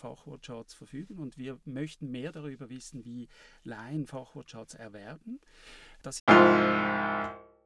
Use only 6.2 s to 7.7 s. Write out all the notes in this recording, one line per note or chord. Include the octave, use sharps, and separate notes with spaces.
C2 G#2 F3 F4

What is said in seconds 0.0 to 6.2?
Fachwortschatz verfügen und wir möchten mehr darüber wissen, wie Laien Fachwortschatz erwerben. Das